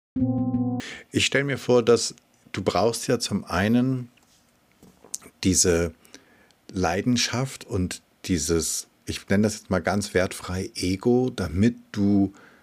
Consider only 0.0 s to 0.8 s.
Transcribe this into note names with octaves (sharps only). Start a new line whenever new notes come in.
C4
A#2 B3
F#3 B3
A#2 B3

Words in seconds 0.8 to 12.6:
Ich stelle mir vor, dass du brauchst ja zum einen diese Leidenschaft und dieses, ich nenne das jetzt mal ganz wertfrei, Ego, damit du